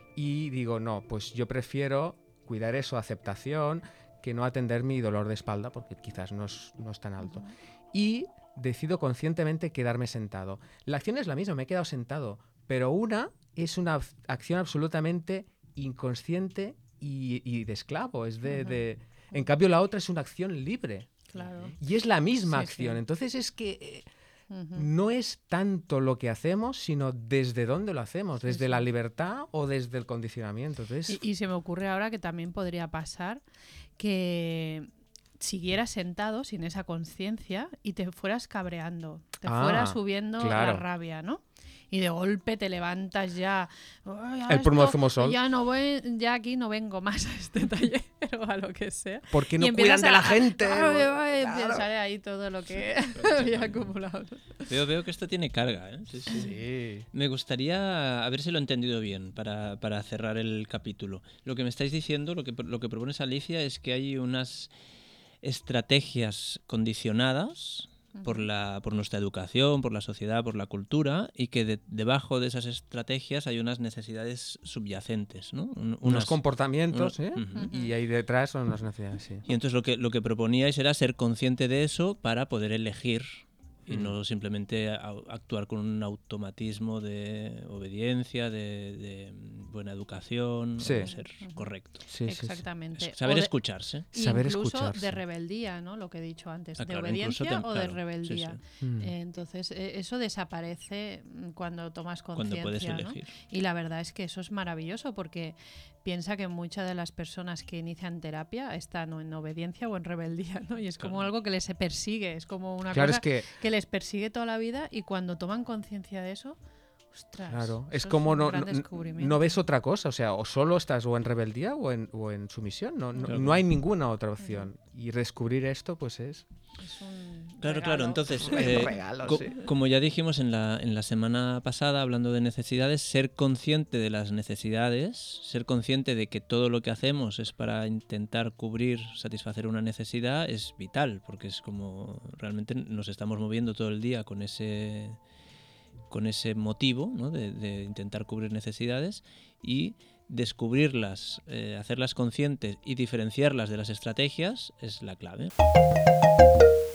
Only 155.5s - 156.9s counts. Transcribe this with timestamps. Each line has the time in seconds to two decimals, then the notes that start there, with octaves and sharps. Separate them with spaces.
155.59 D#2 D#5 G#5
155.75 D#3 C5 F5
155.91 D#3 D#5
156.06 D#3 C5 F5
156.22 D#3 D#5 G#5
156.39 D#2 C5 F5
156.55 D#2
156.60 A#4 D#5